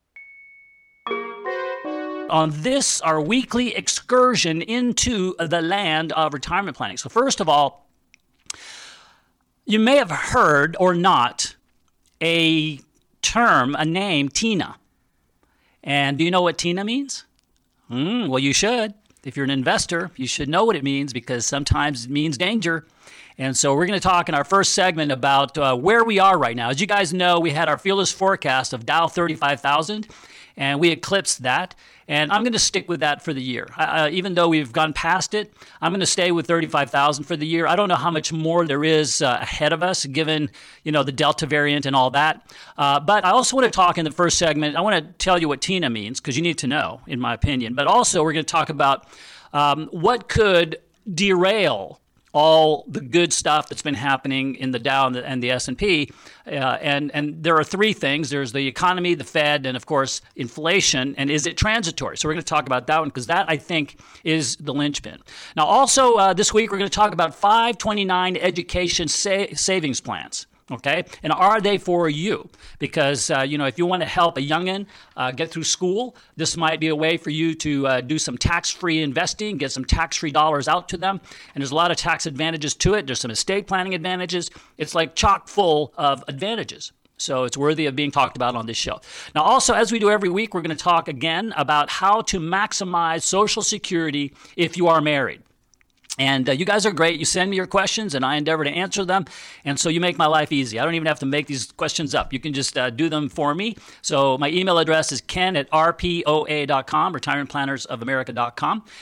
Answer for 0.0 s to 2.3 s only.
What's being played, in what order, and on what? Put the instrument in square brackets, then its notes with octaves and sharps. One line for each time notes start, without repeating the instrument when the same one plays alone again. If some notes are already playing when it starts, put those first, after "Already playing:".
[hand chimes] C#7
[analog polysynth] A#3 [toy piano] G#4 D6
[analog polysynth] F#4 B4 C5 [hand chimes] C6 A#6
[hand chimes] D#4 D5 [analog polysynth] F#4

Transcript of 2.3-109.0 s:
on this, our weekly excursion into the land of retirement planning. So, first of all, you may have heard or not a term, a name, Tina. And do you know what Tina means? Mm, well, you should. If you're an investor, you should know what it means because sometimes it means danger. And so we're going to talk in our first segment about uh, where we are right now. As you guys know, we had our fearless forecast of Dow 35,000 and we eclipsed that. And I'm going to stick with that for the year. Uh, even though we've gone past it, I'm going to stay with 35,000 for the year. I don't know how much more there is uh, ahead of us, given you know the Delta variant and all that. Uh, but I also want to talk in the first segment. I want to tell you what Tina means because you need to know, in my opinion. But also, we're going to talk about um, what could derail all the good stuff that's been happening in the Dow and the, and the S&P. Uh, and, and there are three things. There's the economy, the Fed, and of course, inflation. And is it transitory? So we're going to talk about that one because that, I think, is the linchpin. Now, also uh, this week, we're going to talk about 529 education sa- savings plans. Okay, and are they for you? Because uh, you know, if you want to help a youngin uh, get through school, this might be a way for you to uh, do some tax-free investing, get some tax-free dollars out to them. And there's a lot of tax advantages to it. There's some estate planning advantages. It's like chock full of advantages. So it's worthy of being talked about on this show. Now, also, as we do every week, we're going to talk again about how to maximize Social Security if you are married. And uh, you guys are great. You send me your questions, and I endeavor to answer them. And so you make my life easy. I don't even have to make these questions up. You can just uh, do them for me. So my email address is ken at rpoa.com, retirementplannersofamerica.com.